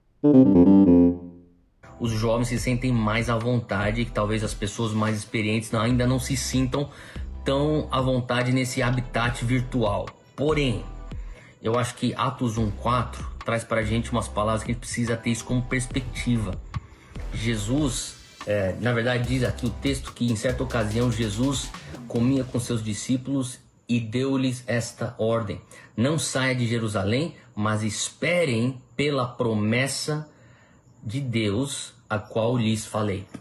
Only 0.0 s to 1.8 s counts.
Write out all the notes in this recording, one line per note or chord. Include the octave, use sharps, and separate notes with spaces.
D3
C3
G2
F2
G2
F2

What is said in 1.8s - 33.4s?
os jovens se sentem mais à vontade e que talvez as pessoas mais experientes ainda não se sintam tão à vontade nesse habitat virtual. Porém, eu acho que Atos 1:4 traz para a gente umas palavras que a gente precisa ter isso como perspectiva. Jesus, é, na verdade, diz aqui o texto que em certa ocasião Jesus comia com seus discípulos e deu-lhes esta ordem: Não saia de Jerusalém, mas esperem pela promessa de Deus, a qual lhes falei.